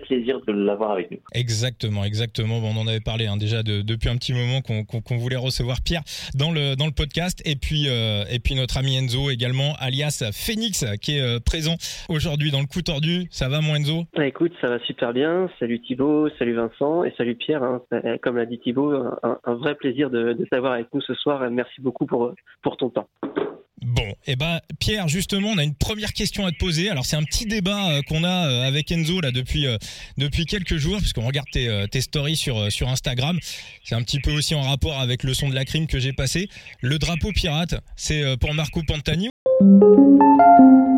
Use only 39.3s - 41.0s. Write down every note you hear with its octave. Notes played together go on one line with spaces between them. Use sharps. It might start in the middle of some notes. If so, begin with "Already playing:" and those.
C5
G3
G#4
C#4
A5
F5
C4